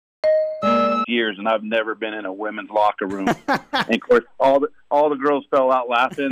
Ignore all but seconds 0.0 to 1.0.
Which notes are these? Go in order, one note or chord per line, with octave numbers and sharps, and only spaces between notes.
D#5
G#3 A#3 D5 E6